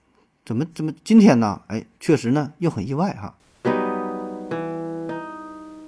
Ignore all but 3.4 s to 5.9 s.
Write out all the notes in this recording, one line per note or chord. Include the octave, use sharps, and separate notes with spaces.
F#3 G3 B3 D#4
E3
D#4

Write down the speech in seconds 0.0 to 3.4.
怎么怎么今天呢？哎，确实呢，又很意外哈。